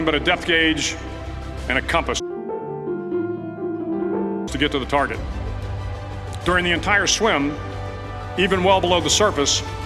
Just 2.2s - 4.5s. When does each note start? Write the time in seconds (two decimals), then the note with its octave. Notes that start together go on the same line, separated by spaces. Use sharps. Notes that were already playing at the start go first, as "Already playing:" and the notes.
Already playing: F3 F4
2.30 G4
2.36 A3
2.49 A4
2.61 D3
2.68 G4
2.86 G3 F4
3.11 A2 F4
3.36 E3 E4
3.57 G4
3.61 A2 F4
3.80 E4
3.86 G3
3.92 G4
3.99 F4
4.12 G3 A4
4.18 G4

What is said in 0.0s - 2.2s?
but a depth gauge and a compass